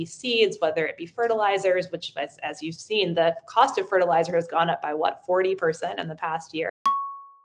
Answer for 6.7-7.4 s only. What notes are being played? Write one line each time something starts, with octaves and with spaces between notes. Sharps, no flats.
C#6